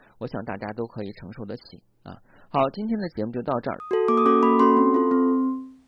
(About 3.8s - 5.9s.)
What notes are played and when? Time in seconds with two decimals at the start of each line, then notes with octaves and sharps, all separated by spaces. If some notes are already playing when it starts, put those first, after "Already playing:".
Already playing: D#6
3.91 F#4 A4
4.08 A#3 D6
4.17 D#6
4.25 C#4 F#4 A4 D6
4.43 A#3 B5
4.60 C#4 F#4 A4 C6
4.77 C4
4.94 F4 A4
5.11 C4